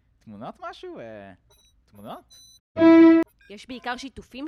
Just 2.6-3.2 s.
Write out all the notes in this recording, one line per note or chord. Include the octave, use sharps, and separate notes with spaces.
E4